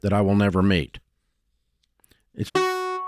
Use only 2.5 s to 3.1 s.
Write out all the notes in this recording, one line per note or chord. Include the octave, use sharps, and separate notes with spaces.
F#4